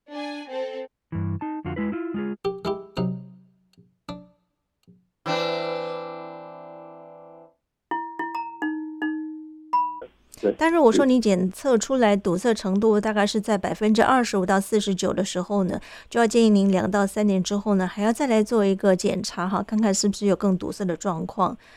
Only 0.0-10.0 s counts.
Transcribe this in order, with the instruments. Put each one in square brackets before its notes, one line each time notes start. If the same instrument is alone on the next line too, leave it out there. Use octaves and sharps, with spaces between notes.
[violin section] D4 G#5
C4 A4
[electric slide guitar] G2 E3
D#4 A5
F2 D3 F4 F#4
G#3 E4 B4
E4 F4
G#3 F4 G#4
[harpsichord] G4
G#3 E4 G4
C3 F#3 D#4
D4
[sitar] E3 C4 D4
[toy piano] E4
E4
A#5
D#4
D#4
B5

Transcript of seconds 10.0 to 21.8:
嗯、对，但如果说你检测出来堵塞程度大概是在百分之二十五到四十九的时候呢，就要建议您两到三年之后呢，还要再来做一个检查哈，看看是不是有更堵塞的状况。